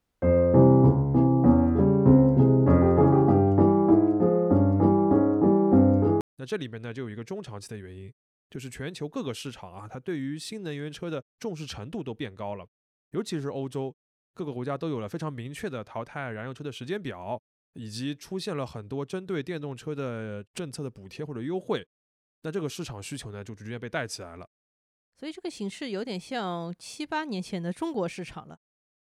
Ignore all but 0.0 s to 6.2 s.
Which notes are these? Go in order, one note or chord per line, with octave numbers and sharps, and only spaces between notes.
F2 C5
C3 E3 G3
C#2
C3 E3
E2 C#4
C#3 G3
C#2 C4
C3 E3 G#3
F2 C#4
G4
C#3 E3 G#3 G#4
G4
G2 G4
E3 G3
G#2 E4
F3 G#3
G2 C#4
E3 G3
G#2 C#4
E3 G3
G2 C4
E3 G#3